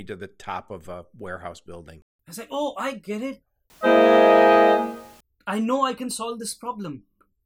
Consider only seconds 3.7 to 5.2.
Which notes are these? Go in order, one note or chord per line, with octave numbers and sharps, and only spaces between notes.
G#3 A#3 E4 C5 D#5 G#5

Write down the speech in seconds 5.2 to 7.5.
I know i can solve this problem.